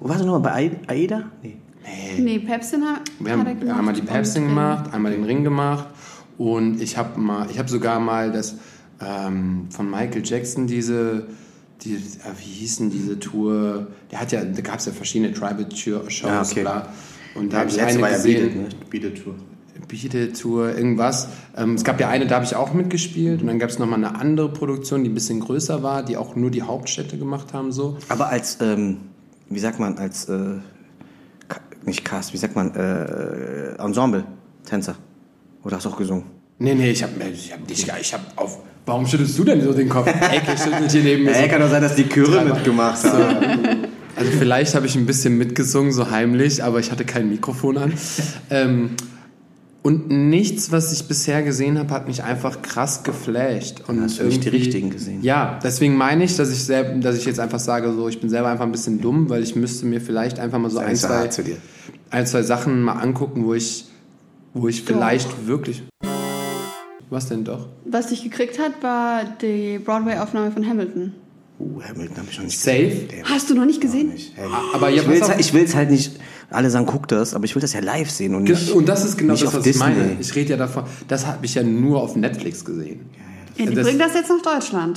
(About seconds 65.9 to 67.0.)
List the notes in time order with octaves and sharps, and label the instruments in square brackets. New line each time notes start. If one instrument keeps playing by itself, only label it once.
[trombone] C#3 [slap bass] G3 [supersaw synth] F4 G4 [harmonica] E5 F5 B5